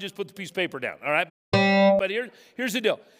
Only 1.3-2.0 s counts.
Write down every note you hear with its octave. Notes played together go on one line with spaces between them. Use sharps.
G3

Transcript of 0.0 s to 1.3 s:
Just put the piece of paper down, all right?